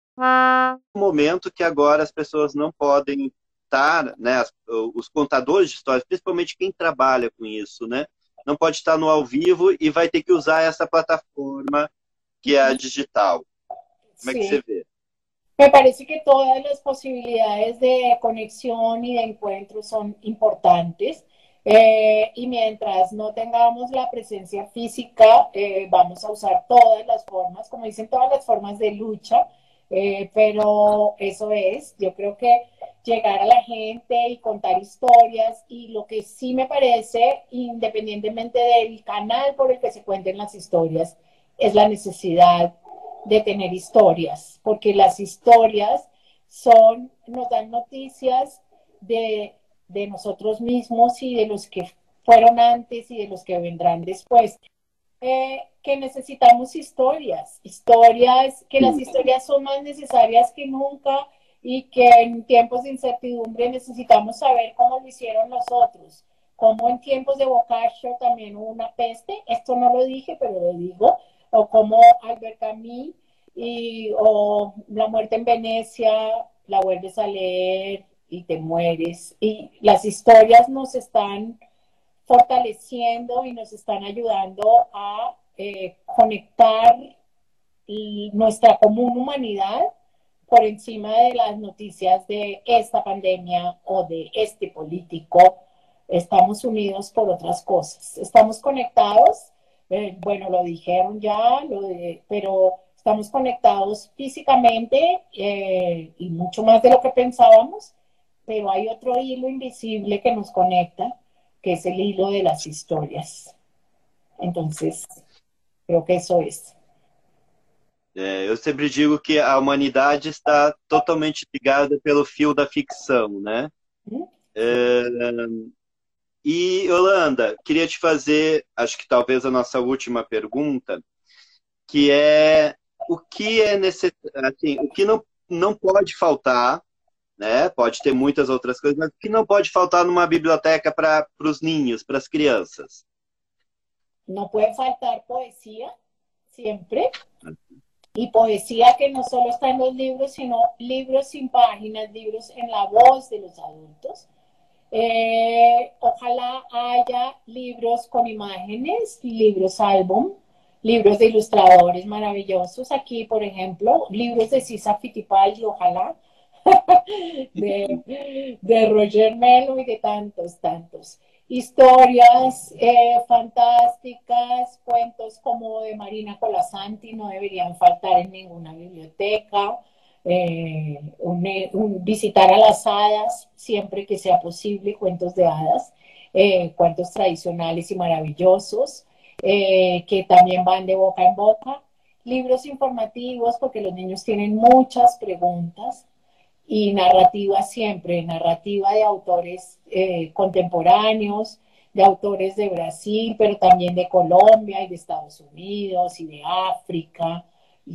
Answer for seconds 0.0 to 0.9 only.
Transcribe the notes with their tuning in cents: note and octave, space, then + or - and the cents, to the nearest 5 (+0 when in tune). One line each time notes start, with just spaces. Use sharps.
C4 -35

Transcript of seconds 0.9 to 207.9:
momento que agora as pessoas não podem estar, né, os contadores de histórias, principalmente quem trabalha com isso, né, não pode estar no ao vivo e vai ter que usar essa plataforma que é a digital. Como é que você vê? Me parece que todas as possibilidades de conexão e de encontro são importantes. Eh, y mientras no tengamos la presencia física, eh, vamos a usar todas las formas, como dicen, todas las formas de lucha, eh, pero eso es, yo creo que llegar a la gente y contar historias y lo que sí me parece, independientemente del canal por el que se cuenten las historias, es la necesidad de tener historias, porque las historias son, nos dan noticias de, de nosotros mismos y de los que fueron antes y de los que vendrán después. Eh, que necesitamos historias, historias, que las historias son más necesarias que nunca y que en tiempos de incertidumbre necesitamos saber cómo lo hicieron los otros, como en tiempos de Boccaccio también hubo una peste, esto no lo dije, pero lo digo, o como Albert Camus y, o La muerte en Venecia, la vuelves a leer y te mueres. Y las historias nos están fortaleciendo y nos están ayudando a eh, conectar nuestra común humanidad por encima de las noticias de esta pandemia o de este político. Estamos unidos por otras cosas. Estamos conectados, eh, bueno, lo dijeron ya, lo de, pero estamos conectados físicamente eh, y mucho más de lo que pensábamos, pero hay otro hilo invisible que nos conecta que es el hilo de las historias. Entonces, creo que eso es. É, eu sempre digo que a humanidade está totalmente ligada pelo fio da ficção, né? Hum? É, e, Yolanda, queria te fazer, acho que talvez a nossa última pergunta, que é o que é necessário, assim, o que não, não pode faltar né? Pode ter muitas outras coisas, que não pode faltar numa biblioteca para os ninhos, para as crianças? Não pode faltar poesia, sempre. E poesia que não só está nos livros, sino livros sem páginas, livros em la voz de los adultos. Eh, ojalá haya libros con imágenes, libros álbum, libros de ilustradores maravillosos. Aquí, por ejemplo, libros de Cisa Fittipaldi, ojalá de, Roger Melo y de tantos, tantos. Historias eh, fantásticas, cuentos como de Marina Colasanti no deberían faltar en ninguna biblioteca. Eh, un, visitar a las hadas siempre que sea posible, cuentos de hadas, eh, cuentos tradicionales y maravillosos, que también van de boca en boca. Libros informativos, porque los niños tienen muchas preguntas y narrativa siempre, narrativa de autores eh, contemporáneos, de autores de Brasil, pero también de Colombia y de Estados Unidos y de África y